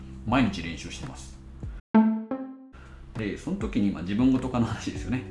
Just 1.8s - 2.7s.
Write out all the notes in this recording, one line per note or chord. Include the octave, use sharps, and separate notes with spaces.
A3
C4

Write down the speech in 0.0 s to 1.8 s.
毎日練習してます。